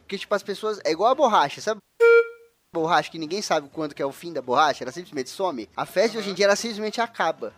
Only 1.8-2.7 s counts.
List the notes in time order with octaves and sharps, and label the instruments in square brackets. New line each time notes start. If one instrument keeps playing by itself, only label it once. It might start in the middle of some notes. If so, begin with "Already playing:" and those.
[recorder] A#4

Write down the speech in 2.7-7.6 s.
Borracha que ninguém sabe quando que é o fim da borracha, ela simplesmente some. A festa de hoje em dia, ela simplesmente acaba.